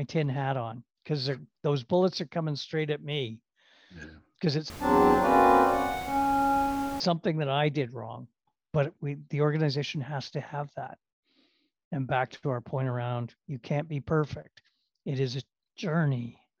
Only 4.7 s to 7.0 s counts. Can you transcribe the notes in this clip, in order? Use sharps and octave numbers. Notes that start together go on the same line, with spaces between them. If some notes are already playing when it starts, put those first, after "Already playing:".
E2 F#3 C4 D4 A5
A#3 C4 C#4 F#4 B4 D5
F#5
C#4